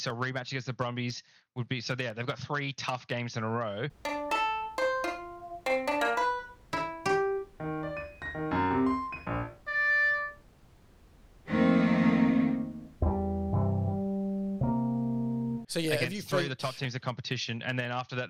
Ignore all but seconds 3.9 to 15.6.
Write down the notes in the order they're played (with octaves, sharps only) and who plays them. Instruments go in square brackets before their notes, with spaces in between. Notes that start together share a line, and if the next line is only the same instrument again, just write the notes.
[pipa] D4
A4
C5
F4
C4
D4
A#3
B4
[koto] E4
G4
[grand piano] D#3
D5
D#7
A#6
D#3
F#2
C3
C6
D#7
A#1
[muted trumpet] D5
[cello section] F2 D#3 A3 A#3 C4
[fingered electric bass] E2 G3
G2 C3 E3 G3
G3
C3 A#3